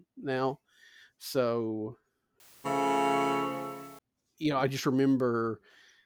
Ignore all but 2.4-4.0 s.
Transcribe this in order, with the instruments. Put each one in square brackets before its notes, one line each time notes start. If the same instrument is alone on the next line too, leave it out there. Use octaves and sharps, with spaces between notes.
[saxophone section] C#3 F3 A3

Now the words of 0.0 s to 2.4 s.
now? So,